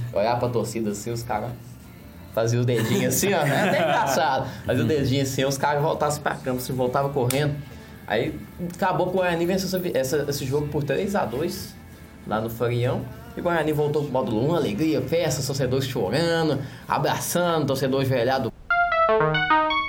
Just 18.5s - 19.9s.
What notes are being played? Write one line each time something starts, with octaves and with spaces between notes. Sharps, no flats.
F5
E5
A3
D#3
F#5
D#4
C#6